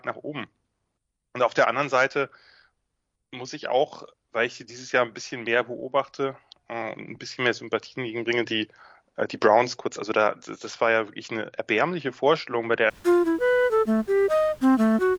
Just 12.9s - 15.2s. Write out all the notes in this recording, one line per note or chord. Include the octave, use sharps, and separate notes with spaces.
F4
E4
B4
A4
A3
G4
D#5
C4
A3
F#4